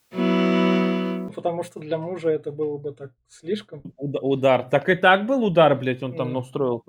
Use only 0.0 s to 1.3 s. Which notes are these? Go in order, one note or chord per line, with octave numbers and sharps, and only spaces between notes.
F#3 B3 E4